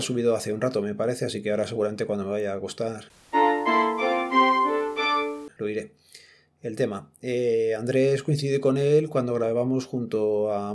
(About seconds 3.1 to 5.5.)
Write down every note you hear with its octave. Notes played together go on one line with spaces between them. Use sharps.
D4 F4 A4 A#5
A#3 E4 A4 C6
C4 F4 A4 D6
C4 G4 C6
D4 A4
D4 A4 D6